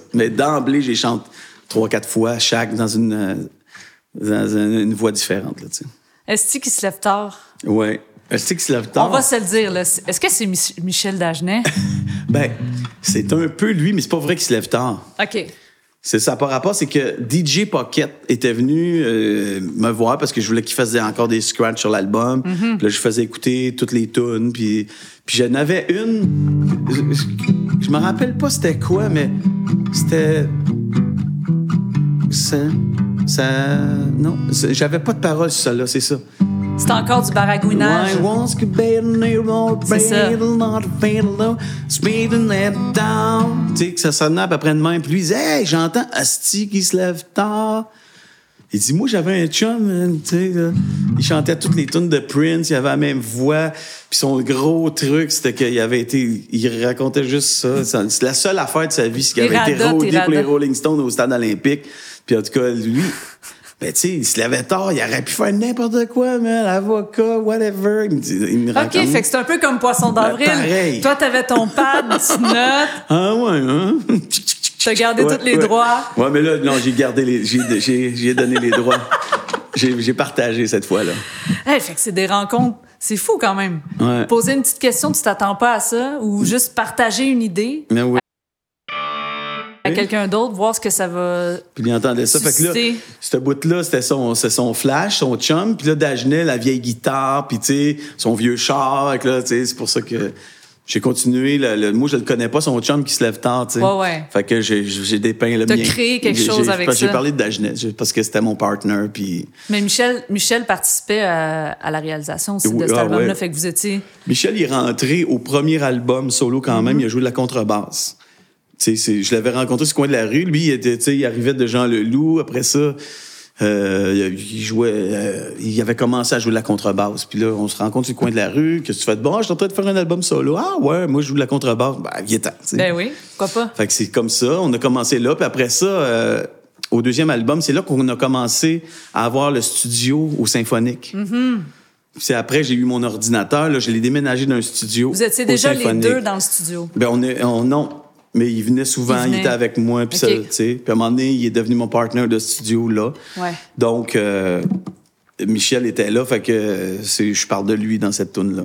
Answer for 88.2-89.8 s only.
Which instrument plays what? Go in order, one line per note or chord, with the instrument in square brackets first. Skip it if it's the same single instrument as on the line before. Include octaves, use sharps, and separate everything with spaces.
[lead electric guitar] A3 D5